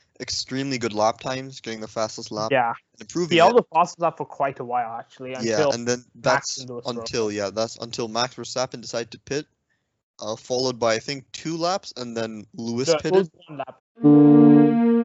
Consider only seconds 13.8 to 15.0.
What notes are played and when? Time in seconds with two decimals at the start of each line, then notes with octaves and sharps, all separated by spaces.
14.04 D3 A#3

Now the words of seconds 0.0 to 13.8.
extremely good lap times, getting the fastest lap, yeah, and improving. he held the fastest lap for quite a while actually. yeah, Until and then that's until yeah, that's until Max Verstappen decided to pit, uh, followed by I think two laps, and then Lewis it pitted. was one lap.